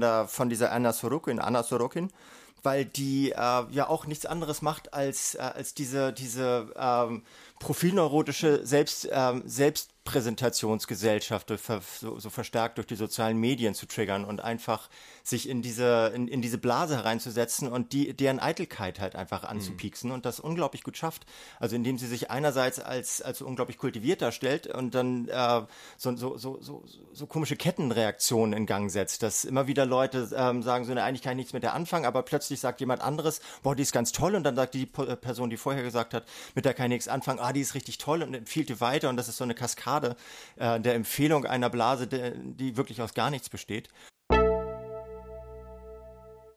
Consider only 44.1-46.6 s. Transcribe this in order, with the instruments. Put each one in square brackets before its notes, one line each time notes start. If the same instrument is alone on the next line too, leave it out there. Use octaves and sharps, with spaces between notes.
[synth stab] B1 A4 E5